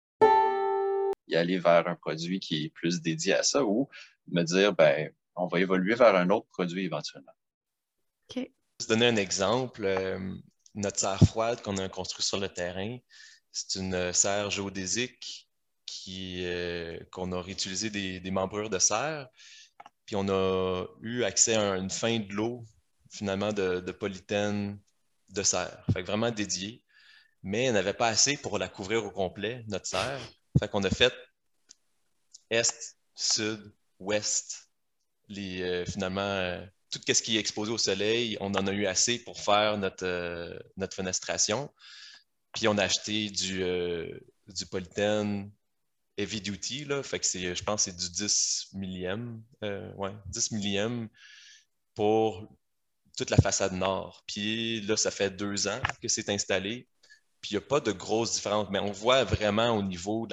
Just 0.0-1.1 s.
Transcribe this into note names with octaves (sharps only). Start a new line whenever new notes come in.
G4 A4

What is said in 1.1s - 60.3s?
y aller vers un produit qui est plus dédié à ça ou me dire, ben, on va évoluer vers un autre produit éventuellement. OK. Je donner un exemple. Euh, notre serre froide qu'on a construite sur le terrain, c'est une serre géodésique euh, qu'on a réutilisé des, des, membrures de serre. Puis on a eu accès à une fin de l'eau, finalement, de, de polythène de serre. Fait que vraiment dédié. Mais on n'avait pas assez pour la couvrir au complet, notre serre. Fait qu'on a fait est, sud, ouest les, euh, finalement, euh, tout ce qui est exposé au soleil, on en a eu assez pour faire notre, euh, fenestration. Puis on a acheté du, du polythène heavy duty, là. Fait que je pense que c'est du 10 millième, ouais, 10 millième pour toute la façade nord. Puis là, ça fait deux ans que c'est installé. Puis il n'y a pas de grosse différence, mais on voit vraiment au niveau de